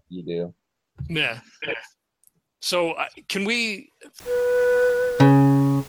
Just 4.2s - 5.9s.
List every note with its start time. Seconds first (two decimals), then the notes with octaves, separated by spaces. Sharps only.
4.26 B4
5.20 C#3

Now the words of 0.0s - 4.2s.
you do. yeah. So uh, can we